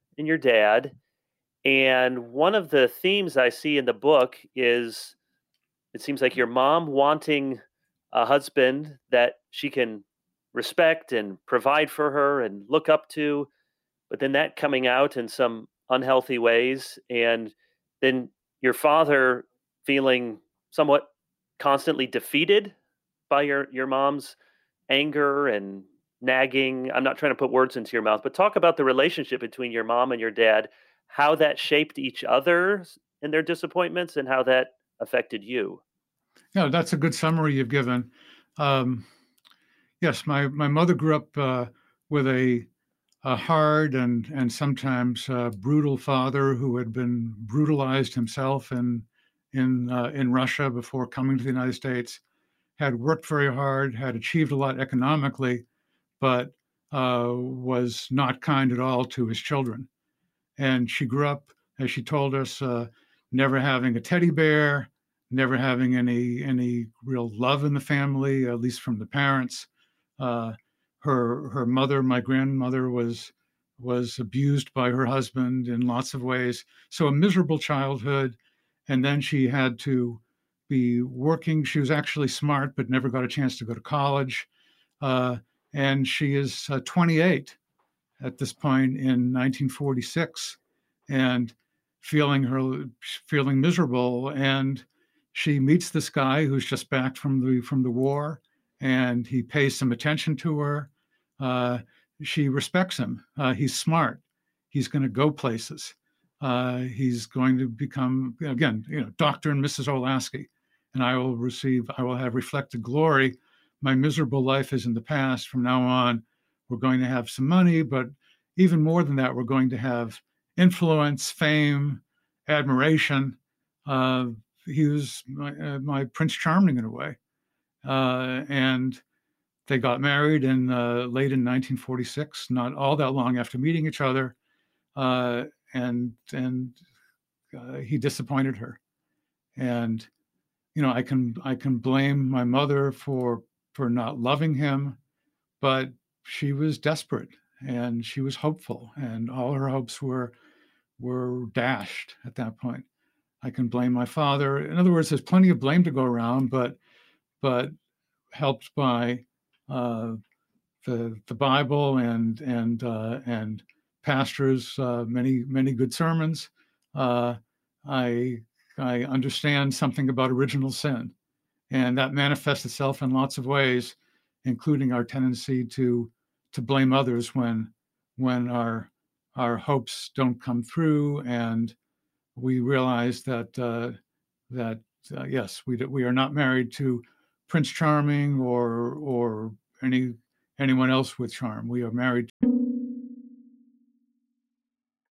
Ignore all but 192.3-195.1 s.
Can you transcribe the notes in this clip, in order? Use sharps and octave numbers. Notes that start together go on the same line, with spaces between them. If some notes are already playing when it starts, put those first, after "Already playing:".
A#3 B3 C#4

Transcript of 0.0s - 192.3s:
and your dad. And one of the themes I see in the book is it seems like your mom wanting a husband that she can respect and provide for her and look up to, but then that coming out in some unhealthy ways. And then your father feeling somewhat constantly defeated by your your mom's anger and nagging i'm not trying to put words into your mouth but talk about the relationship between your mom and your dad how that shaped each other in their disappointments and how that affected you. Yeah that's a good summary you've given. Um, yes my my mother grew up uh, with a a hard and and sometimes uh, brutal father who had been brutalized himself and in uh, in Russia before coming to the United States, had worked very hard, had achieved a lot economically, but uh, was not kind at all to his children. And she grew up, as she told us, uh, never having a teddy bear, never having any any real love in the family, at least from the parents. Uh, her her mother, my grandmother, was was abused by her husband in lots of ways. So a miserable childhood and then she had to be working. She was actually smart, but never got a chance to go to college. Uh, and she is uh, 28 at this point in 1946, and feeling her feeling miserable. And she meets this guy who's just back from the from the war, and he pays some attention to her. Uh, she respects him. Uh, he's smart. He's going to go places. Uh, he's going to become again, you know, Doctor and Mrs. Olasky, and I will receive, I will have reflected glory. My miserable life is in the past. From now on, we're going to have some money, but even more than that, we're going to have influence, fame, admiration. Uh, he was my, uh, my, Prince Charming in a way, uh, and they got married in uh, late in 1946, not all that long after meeting each other. Uh, and and uh, he disappointed her and you know i can i can blame my mother for for not loving him but she was desperate and she was hopeful and all her hopes were were dashed at that point i can blame my father in other words there's plenty of blame to go around but but helped by uh, the the bible and and uh, and pastors uh, many many good sermons. Uh, I I understand something about original sin, and that manifests itself in lots of ways, including our tendency to to blame others when when our our hopes don't come through, and we realize that uh, that uh, yes, we we are not married to Prince Charming or or any anyone else with charm. We are married